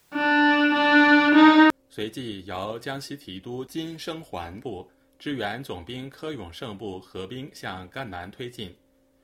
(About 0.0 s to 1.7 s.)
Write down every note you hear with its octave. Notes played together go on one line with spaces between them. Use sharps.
D4
D4
D#4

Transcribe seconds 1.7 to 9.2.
随即由江西提督金生桓部支援总兵柯永胜部合兵向赣南推进。